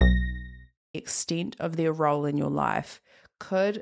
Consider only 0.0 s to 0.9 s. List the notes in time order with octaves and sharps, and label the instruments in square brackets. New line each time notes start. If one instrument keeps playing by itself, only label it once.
[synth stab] B1 A#6